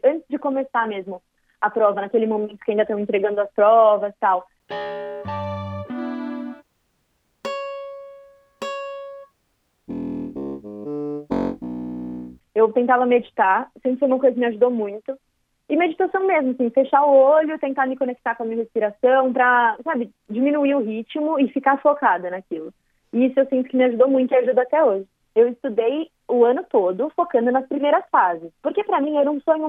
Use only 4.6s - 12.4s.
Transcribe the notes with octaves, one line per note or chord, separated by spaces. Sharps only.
G#4 D5 G#5
G2 D5 A5
B3 D4 E4
C#5
C#5
E1
C#2
G#2
D3
F#1
B1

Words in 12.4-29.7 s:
eu tentava meditar, sempre foi uma coisa que me ajudou muito. E meditação mesmo, assim, fechar o olho, tentar me conectar com a minha respiração para, sabe, diminuir o ritmo e ficar focada naquilo. E isso eu sinto que me ajudou muito e ajuda até hoje. Eu estudei o ano todo focando nas primeiras fases, porque para mim era um sonho